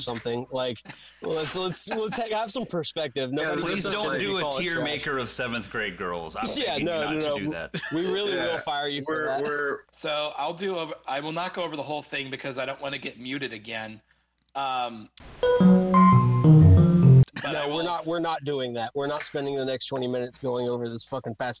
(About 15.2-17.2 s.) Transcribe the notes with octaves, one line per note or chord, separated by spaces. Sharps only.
B4
F#3
C6
B2
D#3
F#2
F3
C3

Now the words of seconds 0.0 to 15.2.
something. Like, let's let's let's take, have some perspective. Nobody Yeah, Please gives a shit don't do a tier maker of seventh grade girls. I'm Yeah, begging no, not no, to no. do that. We really Yeah. will fire you for We're that. we're So I'll do. Over, I will not go over the whole thing because I don't want to get muted again. Um,